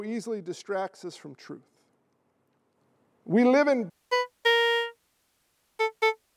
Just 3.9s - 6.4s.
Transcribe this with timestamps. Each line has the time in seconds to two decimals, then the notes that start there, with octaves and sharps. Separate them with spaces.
4.11 B4
4.45 A#4
5.79 A4
6.02 A4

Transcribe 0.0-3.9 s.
easily distracts us from truth. We live in